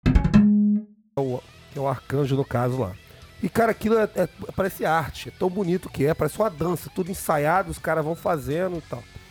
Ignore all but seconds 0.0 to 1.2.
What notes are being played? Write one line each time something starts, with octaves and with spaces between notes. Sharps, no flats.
B3
C#4
E3
G#3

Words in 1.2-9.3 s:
o, que é o Arcanjo no caso lá. E, cara, aquilo é, é- parece arte, é tão bonito que é, parece uma dança, tudo ensaiado, os caras vão fazendo e tal.